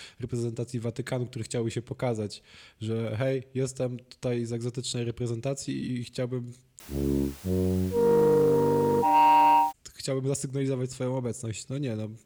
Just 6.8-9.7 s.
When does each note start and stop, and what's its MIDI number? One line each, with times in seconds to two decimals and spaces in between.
6.90 7.26 37
7.45 7.87 42
7.93 9.02 31
7.93 9.02 70
9.03 9.67 62
9.03 9.67 79
9.03 9.67 82